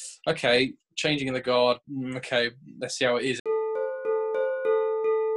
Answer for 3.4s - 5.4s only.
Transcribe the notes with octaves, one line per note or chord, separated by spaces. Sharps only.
A4
C5
A4
C5
A4
A4